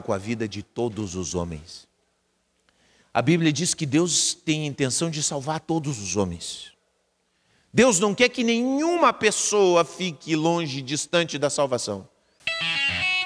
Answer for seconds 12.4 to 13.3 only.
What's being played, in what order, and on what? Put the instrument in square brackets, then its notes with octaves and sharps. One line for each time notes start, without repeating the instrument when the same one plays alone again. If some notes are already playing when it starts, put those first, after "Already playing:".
[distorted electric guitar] E5
E3
C#4
F2
F#4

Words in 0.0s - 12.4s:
com a vida de todos os homens. A Bíblia diz que Deus tem a intenção de salvar todos os homens. Deus não quer que nenhuma pessoa fique longe, distante da salvação.